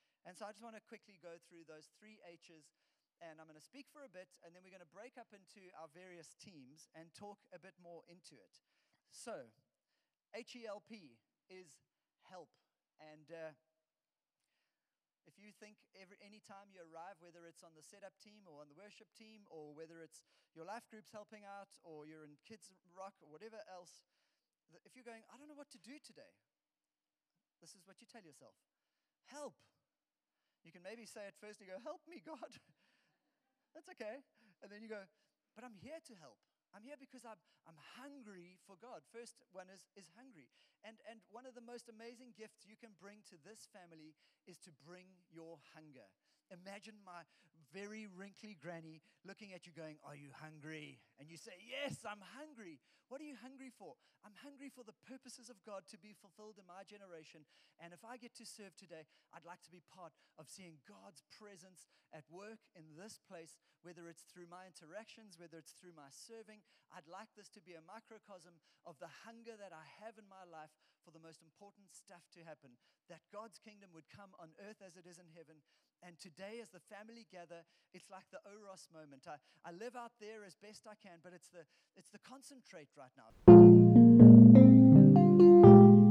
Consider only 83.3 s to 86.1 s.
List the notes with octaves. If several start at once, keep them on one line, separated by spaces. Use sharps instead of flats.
A#2 F3 G#3 F4
A#3
A#2 G#3 A#3
C4
D3 G3
F4
F4
A#2 G#3 G4